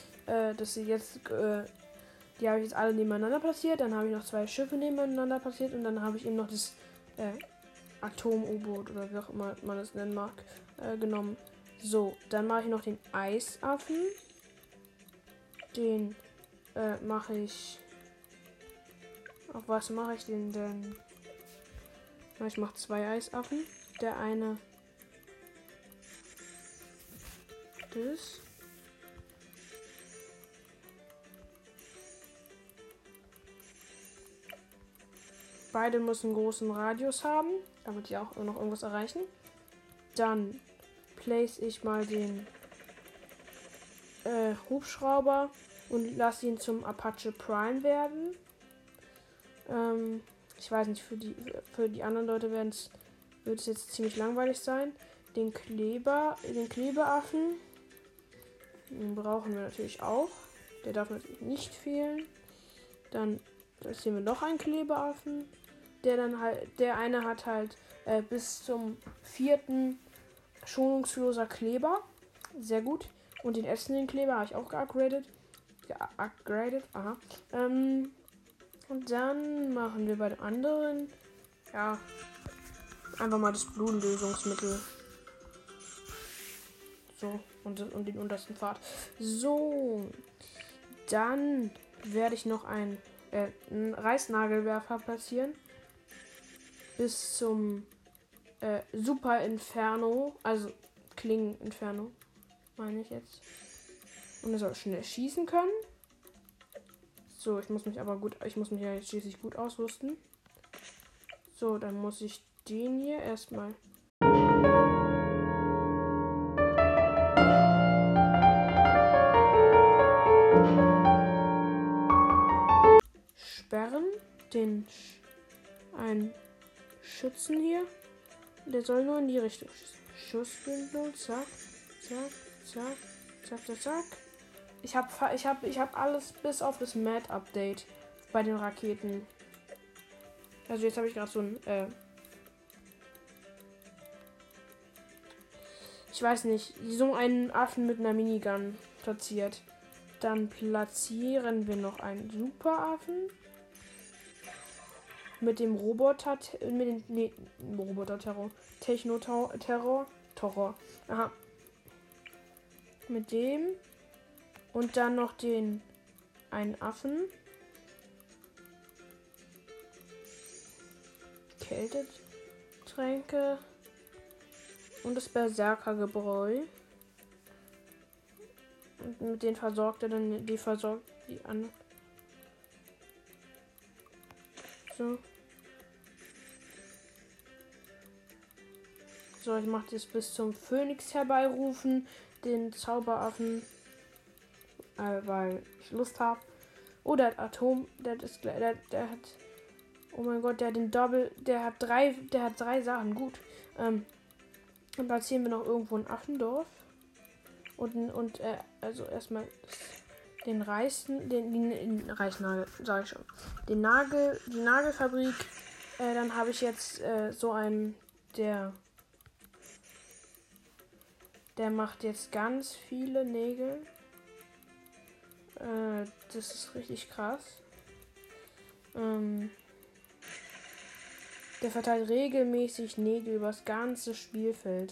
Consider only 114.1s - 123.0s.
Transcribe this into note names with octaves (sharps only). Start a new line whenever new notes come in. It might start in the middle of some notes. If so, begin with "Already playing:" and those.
E1 D2 C#3 A#4
A#4
C#5
A#4
D5
E5
E5
E5
A#1 A#2 F3 F5
G5
F5
G5
F5
G5
F5
D5
C#5
A#4
A4
A#4
C#5
A4
G2 F3 C#4 A#4
C#5
G5
C#6
C#6
A#5
A5
A4